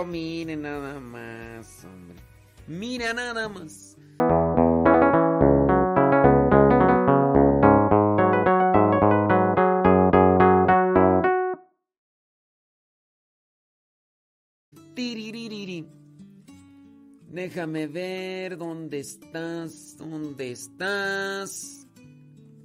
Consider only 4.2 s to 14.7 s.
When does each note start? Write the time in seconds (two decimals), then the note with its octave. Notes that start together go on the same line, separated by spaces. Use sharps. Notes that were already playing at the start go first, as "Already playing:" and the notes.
Already playing: E3 B3
4.30 E2
4.57 E2
4.86 E3 C#4
4.94 B3
5.02 C#4
5.13 E3
5.41 C#2
5.69 F#3
5.96 C#3 E4
6.12 C#4
6.24 C#2 B3
6.52 C#2 G#3
6.71 B3
6.80 F#3
6.89 B3
7.08 C#3
7.35 C#2
7.63 G#2 C#4
7.91 G#2
8.18 F#3 C#5
8.33 B4
8.46 F#3 C#5
8.60 F#5
8.74 G#2 E5
8.92 C#5
9.02 G#2
9.11 B4
9.30 F#3 B4
9.57 F#3 G#4
9.85 F#2 G#4
10.13 F#2 G#4
10.40 F#3 G#4
10.68 F#3 F#4
10.96 F#2 E4
11.24 F#4